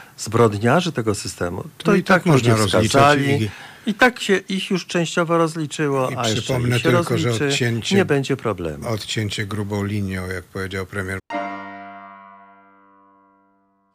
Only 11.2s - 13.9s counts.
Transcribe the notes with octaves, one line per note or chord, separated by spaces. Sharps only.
G2 D4 F5 A#5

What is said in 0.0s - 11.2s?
zbrodniarzy tego systemu, to No i, i tak tak można rozliczać wskazali. i- I, tak się ich już częściowo rozliczyło, I a jeszcze przypomnę się tylko, że rozliczy, odcięcie- nie będzie problemu. Odcięcie grubą linią, jak powiedział premier